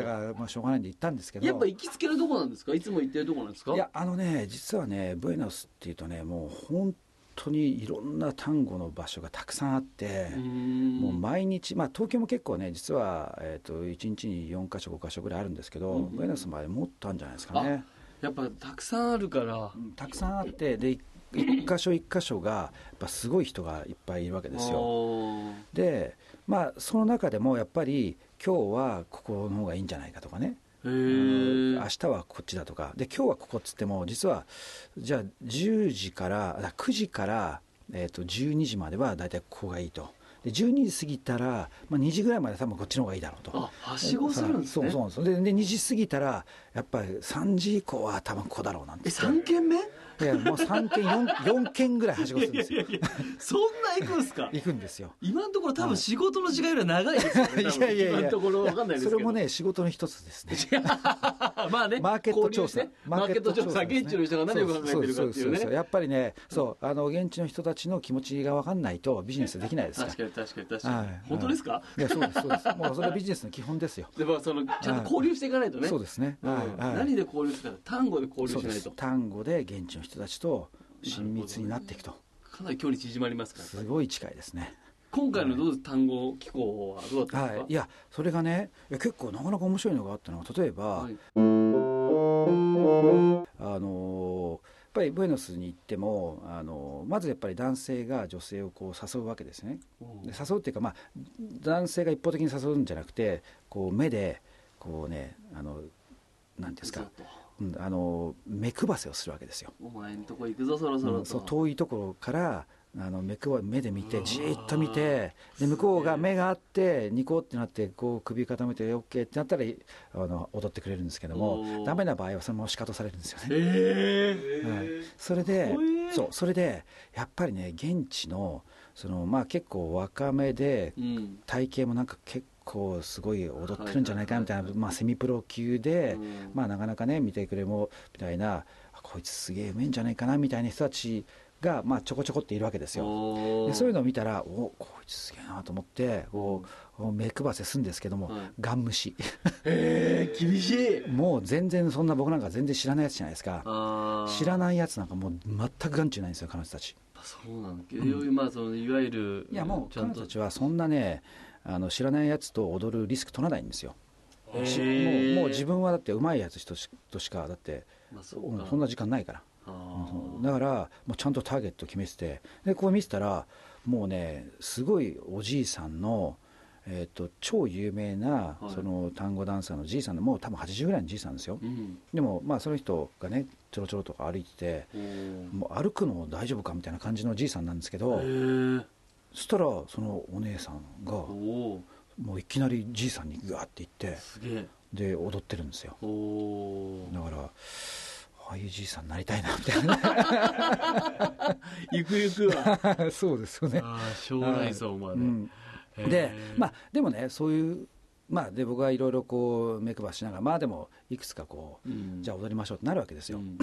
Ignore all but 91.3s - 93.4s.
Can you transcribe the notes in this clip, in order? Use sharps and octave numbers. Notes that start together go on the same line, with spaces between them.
A2
C3
D#3
F3
F3
D#3
D#3
F3